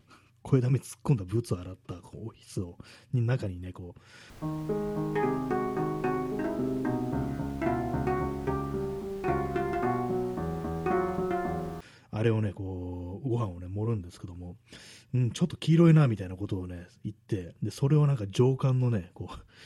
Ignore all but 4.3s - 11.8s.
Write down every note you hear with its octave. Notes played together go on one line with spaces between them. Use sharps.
D#3
G#3
D#3
G#4
C3 G4
G#3 F#4
D#3 F#4
C3 F#4
G#3
D#4
E4
C3
B2 D#4
C#2
C#2
E4
B2 F4
C#2
F#4
C#2
C#2 G4
G3
G3
F#4
C#2 F4
G3 F4
F4
B2 F#4
F#3
E2
E2
F#4
F#3 F4
F#3
F4
E2